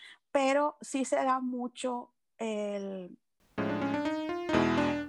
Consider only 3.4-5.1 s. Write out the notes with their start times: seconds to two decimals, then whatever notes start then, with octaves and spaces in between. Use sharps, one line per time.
3.58 A2 F3 G#3 C#4
3.69 D4
3.82 C#4
3.94 D4
4.05 D#4
4.29 F4
4.49 D#4
4.53 E2 B2 G#3 E4
4.77 D4